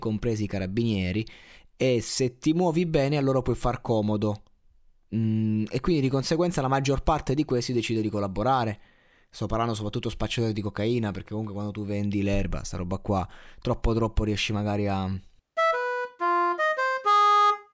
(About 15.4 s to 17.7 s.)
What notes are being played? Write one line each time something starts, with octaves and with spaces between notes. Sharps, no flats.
E5
B4
F4
D#5
C5
G#4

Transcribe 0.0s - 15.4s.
compresi i carabinieri, e se ti muovi bene allora puoi far comodo. Mm, e quindi di conseguenza la maggior parte di questi decide di collaborare. Sto parlando soprattutto spacciatori di cocaina, perché comunque quando tu vendi l'erba, sta roba qua, troppo troppo riesci magari a, a,